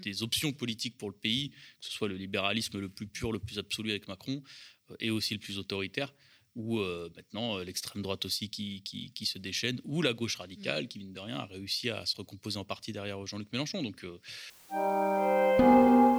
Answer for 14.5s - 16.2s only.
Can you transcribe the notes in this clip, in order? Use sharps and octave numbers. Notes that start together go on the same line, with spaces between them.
G3 D#4 G5
C5
B3 F#4 G4 A#4 G#5